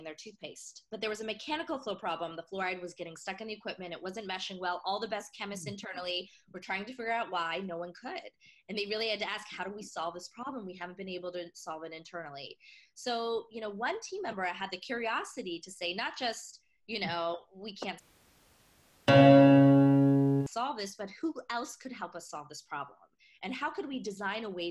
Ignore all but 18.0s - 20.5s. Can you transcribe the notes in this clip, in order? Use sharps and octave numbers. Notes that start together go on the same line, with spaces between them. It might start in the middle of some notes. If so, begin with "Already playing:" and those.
C#3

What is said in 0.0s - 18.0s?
their toothpaste. But there was a mechanical flow problem. The fluoride was getting stuck in the equipment. It wasn't meshing well. All the best chemists mm-hmm. internally were trying to figure out why. No one could. And they really had to ask, how do we solve this problem? We haven't been able to solve it internally. So, you know, one team member had the curiosity to say, not just, you know, we can't